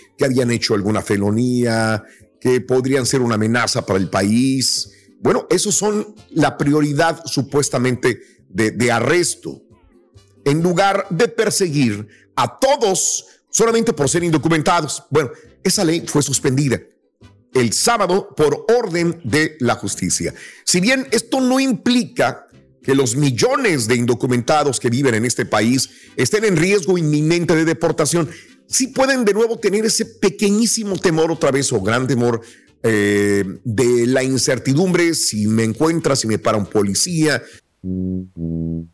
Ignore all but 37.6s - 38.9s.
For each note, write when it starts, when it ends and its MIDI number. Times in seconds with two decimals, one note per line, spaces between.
37.84 38.19 42
38.37 38.78 40